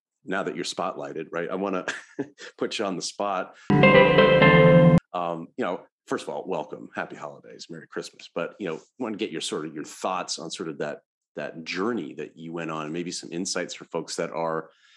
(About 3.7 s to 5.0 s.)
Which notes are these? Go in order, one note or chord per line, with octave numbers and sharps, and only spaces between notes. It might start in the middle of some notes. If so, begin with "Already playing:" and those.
Already playing: F2 D3 G3
C5
G4 B4
A4 C5
E2 D3 F3 A4 C5